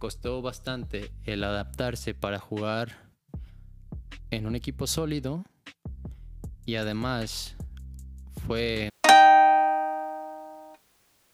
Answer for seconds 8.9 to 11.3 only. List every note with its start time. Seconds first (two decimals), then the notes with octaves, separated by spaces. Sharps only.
9.04 D#4 G5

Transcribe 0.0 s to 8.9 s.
costó bastante el adaptarse para jugar en un equipo sólido y además fue